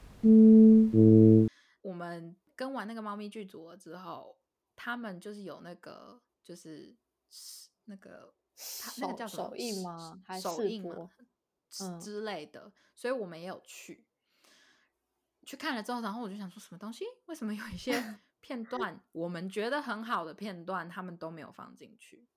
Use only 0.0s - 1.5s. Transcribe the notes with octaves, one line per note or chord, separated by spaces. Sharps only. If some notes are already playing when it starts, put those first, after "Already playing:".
A3
A2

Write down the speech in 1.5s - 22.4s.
我们跟完那个猫咪剧组了之后，他们就是有那个就是那个他那个叫手印吗？还手印吗？之类的，所以我们也有去去看了之后，然后我就想说，什么东西？为什么有一些片段我们觉得很好的片段，他们都没有放进去？